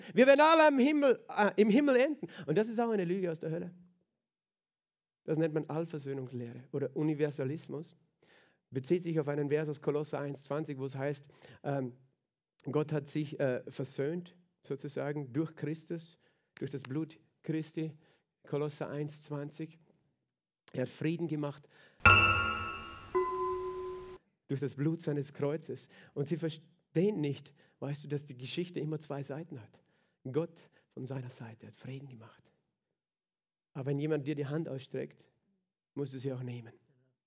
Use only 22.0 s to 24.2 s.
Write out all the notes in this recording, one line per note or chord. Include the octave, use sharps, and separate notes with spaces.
C#6 E6 F6 E7 F7
F#4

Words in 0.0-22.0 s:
Wir werden alle im Himmel, äh, im Himmel enden. Und das ist auch eine Lüge aus der Hölle. Das nennt man Allversöhnungslehre oder Universalismus. Bezieht sich auf einen Vers aus Kolosser 1,20, wo es heißt, ähm, Gott hat sich äh, versöhnt, sozusagen, durch Christus, durch das Blut Christi. Kolosser 1,20. Er hat Frieden gemacht